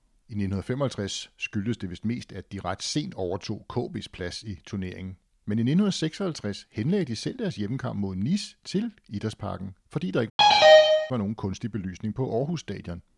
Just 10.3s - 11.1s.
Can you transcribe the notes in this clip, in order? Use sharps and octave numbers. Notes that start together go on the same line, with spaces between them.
G#5
G5
D#5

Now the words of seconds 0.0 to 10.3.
I 1955 skyldtes det vist mest, at de ret sent overtog KB's plads i turneringen. Men i 1956 henlagde de selv deres hjemmekamp mod Nice til Idrætsparken, fordi der ikke